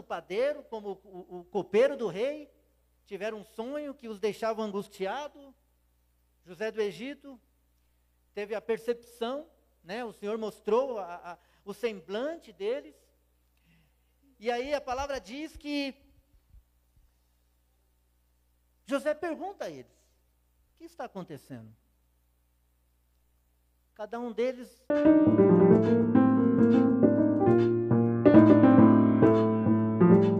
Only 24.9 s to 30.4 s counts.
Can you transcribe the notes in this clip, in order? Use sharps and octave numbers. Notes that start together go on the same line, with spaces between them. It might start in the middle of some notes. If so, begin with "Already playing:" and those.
Already playing: D4
D#4
A2
G3
F3
G3
A2 A3
A#3
A#3
A2 C4
A#3
A2 A#3
C4
C4
A2 D4
D#4
G4
A#2 F4
A#2
D4
A2 D#4
D4
C4
A2
A2 A3
A2
F3
A2 G3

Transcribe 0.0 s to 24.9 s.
padeiro como o, o, o copeiro do rei tiveram um sonho que os deixava angustiado. José do Egito teve a percepção, né? o Senhor mostrou a, a, o semblante deles. E aí a palavra diz que José pergunta a eles: o que está acontecendo? Cada um deles